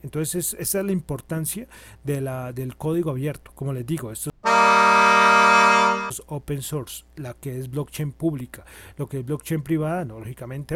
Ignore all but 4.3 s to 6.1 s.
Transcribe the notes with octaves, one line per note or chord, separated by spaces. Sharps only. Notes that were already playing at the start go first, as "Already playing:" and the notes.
G3 A#3 D#5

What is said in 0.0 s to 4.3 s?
Entonces esa es la importancia de la, del código abierto. Como les digo, esto